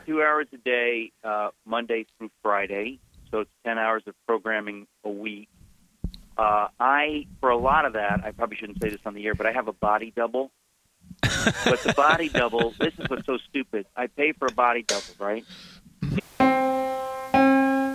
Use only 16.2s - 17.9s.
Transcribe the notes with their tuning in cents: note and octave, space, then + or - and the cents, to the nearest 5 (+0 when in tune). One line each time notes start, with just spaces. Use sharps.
C4 +5
C4 +45